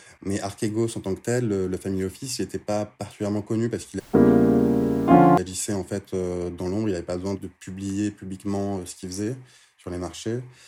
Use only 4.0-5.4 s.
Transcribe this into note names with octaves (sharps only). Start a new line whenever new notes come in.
E2 C#3 G3 A#3 E4
D3 F3 C#4 F4